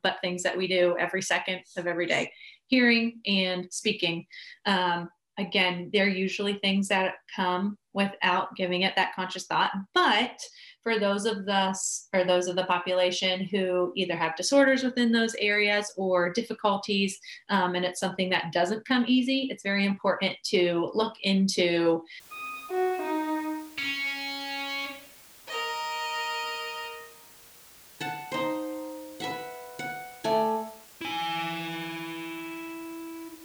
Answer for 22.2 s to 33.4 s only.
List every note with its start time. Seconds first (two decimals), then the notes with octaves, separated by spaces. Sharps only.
22.32 D#6
22.70 F#4
23.02 D#4
23.78 C#4
25.48 A#4 D#5
28.01 F#5 A5
28.32 D#4 C5
29.20 B4 E5 F#5
29.79 F#5
30.24 A3 D5 G#5
31.01 E4 G#5